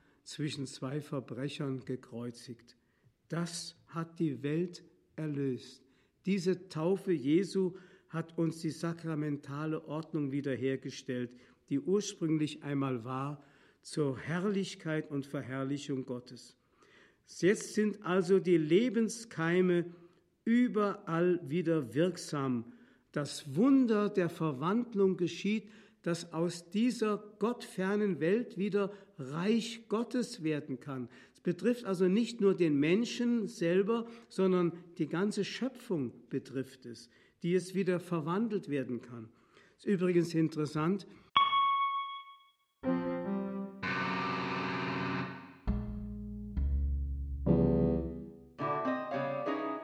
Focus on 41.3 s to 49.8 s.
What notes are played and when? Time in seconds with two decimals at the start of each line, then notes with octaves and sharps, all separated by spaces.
41.37 C#6
42.83 F3 C4
43.25 G3
43.83 F#2 C3
45.67 A#1 G#3
46.57 C#2
47.46 E2 C#3 F3 G3
48.58 A#2 D3 E4 F#4
48.85 C4 D#5
49.11 C#3 G3 B3 C#5 F5
49.46 C#4 D#4 E4 G#4 B4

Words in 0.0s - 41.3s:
zwischen zwei Verbrechern gekreuzigt. Das hat die Welt erlöst. Diese Taufe Jesu hat uns die sakramentale Ordnung wiederhergestellt, die ursprünglich einmal war zur Herrlichkeit und Verherrlichung Gottes. Jetzt sind also die Lebenskeime überall wieder wirksam. Das Wunder der Verwandlung geschieht, dass aus dieser gottfernen Welt wieder Reich Gottes werden kann. Es betrifft also nicht nur den Menschen selber, sondern die ganze Schöpfung betrifft es, die es wieder verwandelt werden kann. Es ist übrigens interessant,